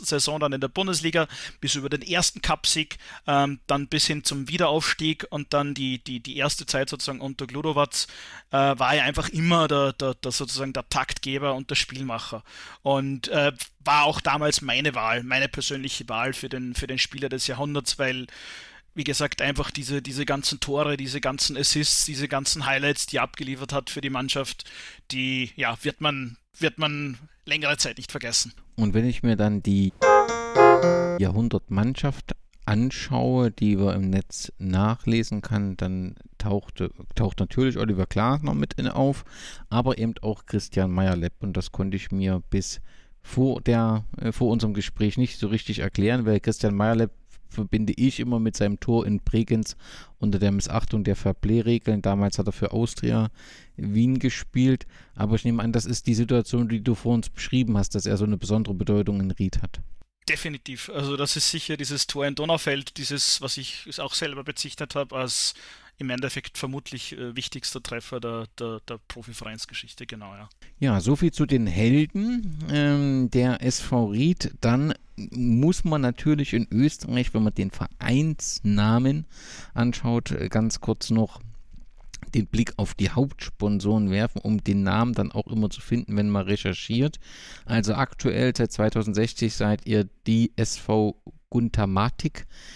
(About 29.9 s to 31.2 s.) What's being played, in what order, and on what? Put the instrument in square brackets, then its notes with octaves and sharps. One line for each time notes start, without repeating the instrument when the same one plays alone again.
[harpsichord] A#3 [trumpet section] G#4 C5
[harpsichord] A#3
[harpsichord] C3 [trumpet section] F4 G#4
[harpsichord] F3